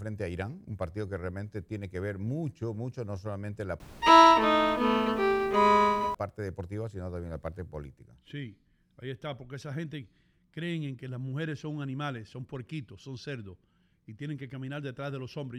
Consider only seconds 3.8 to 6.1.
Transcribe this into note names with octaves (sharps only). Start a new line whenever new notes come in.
E4 A#5
A3 D#4
A3 B3
G4
G#3 B5